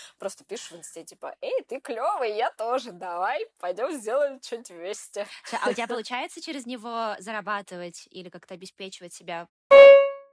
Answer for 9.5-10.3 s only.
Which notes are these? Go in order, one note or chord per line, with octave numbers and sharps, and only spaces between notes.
C#5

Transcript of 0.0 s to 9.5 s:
Просто пишешь в инсте, типа, эй, ты клевый, я тоже, давай, пойдем сделаем что-нибудь вместе. А у тебя получается через него зарабатывать или как-то обеспечивать себя?